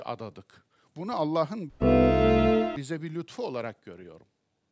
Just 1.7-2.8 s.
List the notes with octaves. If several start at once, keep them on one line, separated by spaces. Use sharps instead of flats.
C2 B3 D#4 F4 A4 E5
A3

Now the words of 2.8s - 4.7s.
bize bir lütfu olarak görüyorum.